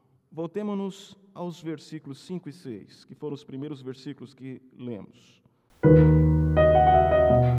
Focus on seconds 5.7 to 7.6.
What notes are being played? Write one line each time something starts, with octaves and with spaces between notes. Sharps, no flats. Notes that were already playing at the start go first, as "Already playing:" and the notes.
D#2 D#3 B4
D#5
F#5
F#5
E5
D#5
B2 D#5